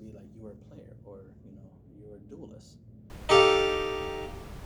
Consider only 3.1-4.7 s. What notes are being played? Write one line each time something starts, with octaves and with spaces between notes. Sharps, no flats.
D#4 G4 A4 F5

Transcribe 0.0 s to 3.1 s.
be like you were a player or you know you were a duelist